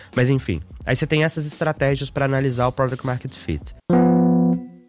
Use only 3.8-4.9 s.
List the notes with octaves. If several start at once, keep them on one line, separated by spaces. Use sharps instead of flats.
F3 B3